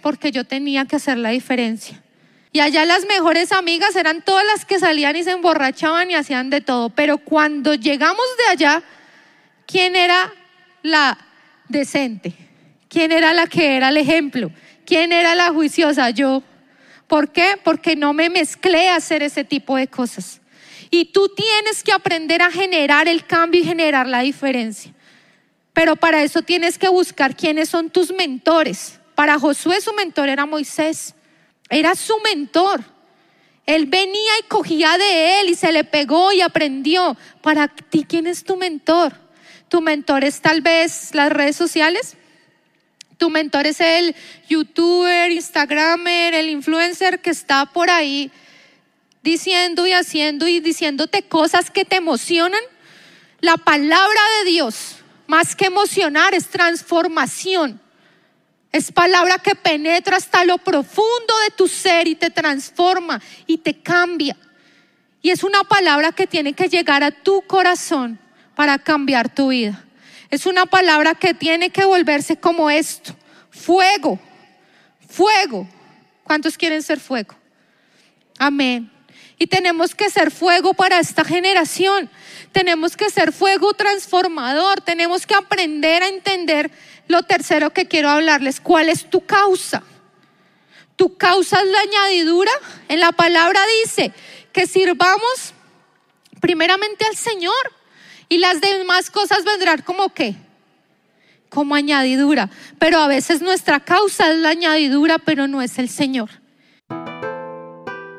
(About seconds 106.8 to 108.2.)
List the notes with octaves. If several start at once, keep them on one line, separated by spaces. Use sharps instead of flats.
E3 B3 E4
B4 D5
A4 C5
G4 B4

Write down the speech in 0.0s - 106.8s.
Porque yo tenía que hacer la diferencia. Y allá las mejores amigas eran todas las que salían y se emborrachaban y hacían de todo. Pero cuando llegamos de allá, ¿quién era la decente? ¿Quién era la que era el ejemplo? ¿Quién era la juiciosa? Yo. ¿Por qué? Porque no me mezclé a hacer ese tipo de cosas. Y tú tienes que aprender a generar el cambio y generar la diferencia. Pero para eso tienes que buscar quiénes son tus mentores. Para Josué su mentor era Moisés. Era su mentor. Él venía y cogía de él y se le pegó y aprendió. Para ti, ¿quién es tu mentor? Tu mentor es tal vez las redes sociales. Tu mentor es el youtuber, instagramer, el influencer que está por ahí diciendo y haciendo y diciéndote cosas que te emocionan. La palabra de Dios, más que emocionar, es transformación. Es palabra que penetra hasta lo profundo de tu ser y te transforma y te cambia. Y es una palabra que tiene que llegar a tu corazón para cambiar tu vida. Es una palabra que tiene que volverse como esto. Fuego. Fuego. ¿Cuántos quieren ser fuego? Amén. Y tenemos que ser fuego para esta generación. Tenemos que ser fuego transformador. Tenemos que aprender a entender lo tercero que quiero hablarles. ¿Cuál es tu causa? Tu causa es la añadidura. En la palabra dice que sirvamos primeramente al Señor. Y las demás cosas vendrán como qué? Como añadidura. Pero a veces nuestra causa es la añadidura, pero no es el Señor.